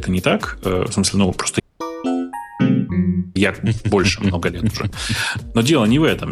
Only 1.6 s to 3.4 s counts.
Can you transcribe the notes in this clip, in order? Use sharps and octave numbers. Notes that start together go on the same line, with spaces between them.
E4 B4 A#5 D6
C4 F4 A4 E5 F#5
G#5 A#5
B2 D3 F#3 G3 A3 C4
F#2 F3 F#3